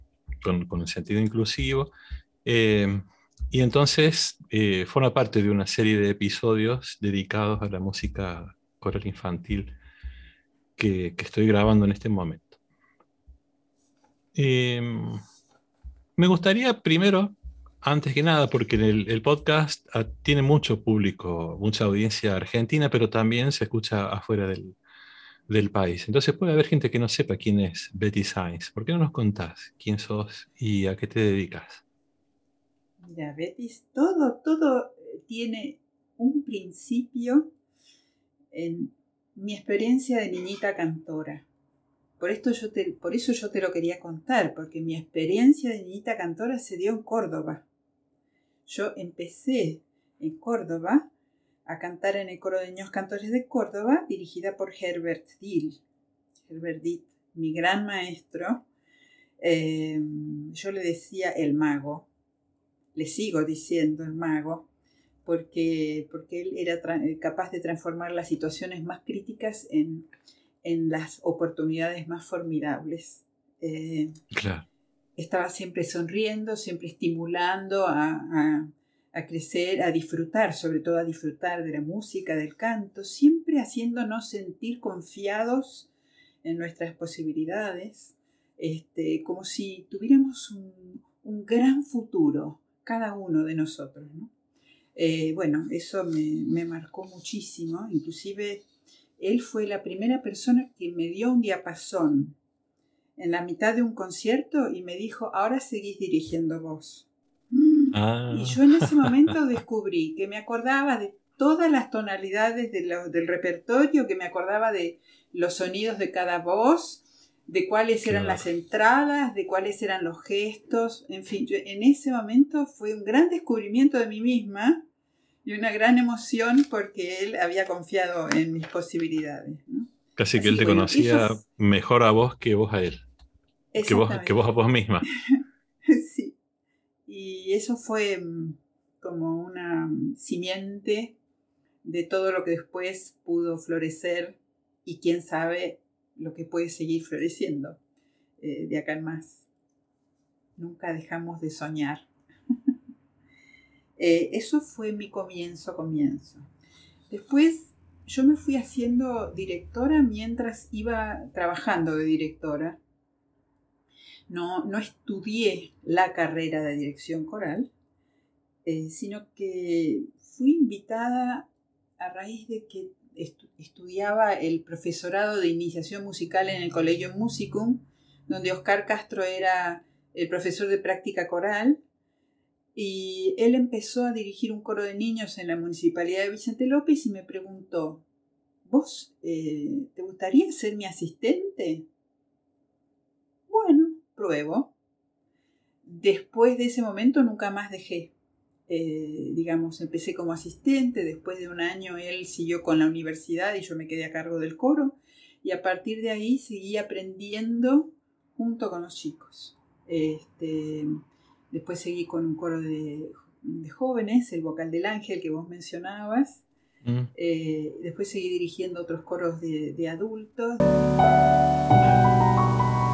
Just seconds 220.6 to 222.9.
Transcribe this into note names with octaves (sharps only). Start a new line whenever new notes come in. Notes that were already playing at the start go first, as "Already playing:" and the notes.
Already playing: D2 D3 F#3 B3 D5
F#5
E5
B1 B2 G3 F#5
G5
B5
A#5
C#6
B5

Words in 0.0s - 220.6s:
con, con, el sentido inclusivo. Eh, y entonces forma parte de una serie de episodios dedicados a la música coral infantil que estoy grabando en este momento. Em, me gustaría primero, antes que nada, porque el, podcast ah, tiene mucho público, mucha audiencia argentina, pero también se escucha afuera del, país. Entonces puede haber gente que no sepa quién es Betty Sainz. ¿Por qué no nos contás quién sos y a qué te dedicas? Mira, Betty, todo, todo tiene un principio en mi experiencia de niñita cantora. Por, esto yo te, por eso yo te lo quería contar, porque mi experiencia de niñita cantora se dio en Córdoba. Yo empecé en Córdoba a cantar en el coro de niños cantores de Córdoba, dirigida por Herbert Dill. Herbert Dill, mi gran maestro. Eh, yo le decía el mago, le sigo diciendo el mago, porque, porque él era capaz de transformar las situaciones más críticas en, en las oportunidades más formidables. Eh, estaba siempre sonriendo, siempre estimulando a, crecer, a disfrutar, sobre todo a disfrutar de la música, del canto, siempre haciéndonos sentir confiados en nuestras posibilidades, este, como si tuviéramos un, gran futuro, cada uno de nosotros. Eh, bueno, eso me, me marcó muchísimo, inclusive él fue la primera persona que me dio un diapasón en la mitad de un concierto y me dijo, ahora seguís dirigiendo vos. Ah. Y yo en ese momento descubrí que me acordaba de todas las tonalidades del repertorio, que me acordaba de los sonidos de cada voz, de cuáles eran las entradas, de cuáles eran los gestos, en fin, en ese momento fue un gran descubrimiento de mí misma y una gran emoción porque él había confiado en mis posibilidades. Casi que él te conocía mejor a vos que vos a él. Que vos, que vos a vos misma. sí. Y eso fue mm, como una mm, simiente de todo lo que después pudo florecer y quién sabe lo que puede seguir floreciendo eh, de acá en más. Nunca dejamos de soñar. Eh, eso fue mi comienzo, comienzo. Después yo me fui haciendo directora mientras iba trabajando de directora. No, no estudié la carrera de dirección coral, eh, sino que fui invitada a raíz de que estudiaba el profesorado de iniciación musical en el Colegio Musicum, donde Oscar Castro era el profesor de práctica coral, y él empezó a dirigir un coro de niños en la municipalidad de Vicente López y me preguntó, ¿vos eh, te gustaría ser mi asistente? Bueno, pruebo. Después de ese momento nunca más dejé. Eh, digamos, empecé como asistente, después de un año él siguió con la universidad y yo me quedé a cargo del coro y a partir de ahí seguí aprendiendo junto con los chicos. Este, después seguí con un coro de, jóvenes, el vocal del ángel que vos mencionabas. Mm. Eh, después seguí dirigiendo otros coros de, adultos.